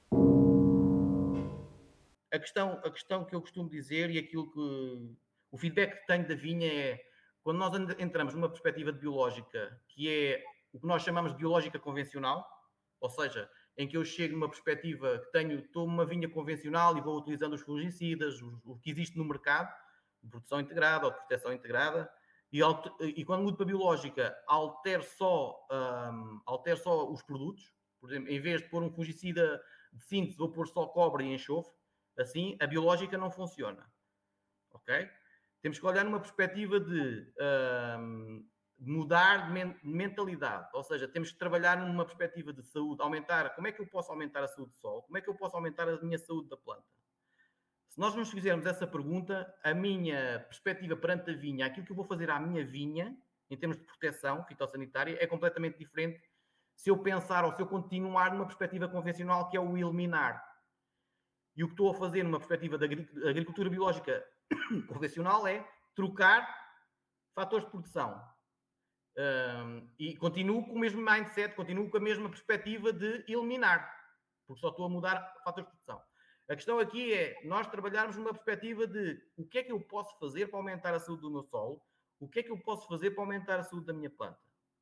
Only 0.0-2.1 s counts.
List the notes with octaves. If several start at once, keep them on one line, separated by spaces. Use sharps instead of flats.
G1 C2 F#2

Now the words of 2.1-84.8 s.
A questão, a questão que eu costumo dizer e aquilo que o feedback que tenho da vinha é quando nós entramos numa perspectiva de biológica, que é o que nós chamamos de biológica convencional, ou seja, em que eu chego numa perspectiva que tenho, estou numa vinha convencional e vou utilizando os fungicidas, o, que existe no mercado, produção integrada ou proteção integrada, e, e quando mudo para biológica, altero só, um, altero só os produtos, por exemplo, em vez de pôr um fungicida de síntese, vou pôr só cobre e enxofre, assim a biológica não funciona. Ok? Temos que olhar numa perspectiva de mudar de mentalidade, ou seja, temos que trabalhar numa perspectiva de saúde, aumentar, como é que eu posso aumentar a saúde do sol? Como é que eu posso aumentar a minha saúde da planta? Se nós nos fizermos essa pergunta, a minha perspectiva perante a vinha, aquilo que eu vou fazer à minha vinha, em termos de proteção fitossanitária, é completamente diferente se eu pensar ou se eu continuar numa perspectiva convencional que é o eliminar. E o que estou a fazer numa perspectiva da agricultura biológica convencional é trocar fatores de produção. Um, e continuo com o mesmo mindset, continuo com a mesma perspectiva de eliminar, porque só estou a mudar fatores de produção. A questão aqui é nós trabalharmos numa perspectiva de o que é que eu posso fazer para aumentar a saúde do meu solo, o que é que eu posso fazer para aumentar a saúde da minha planta.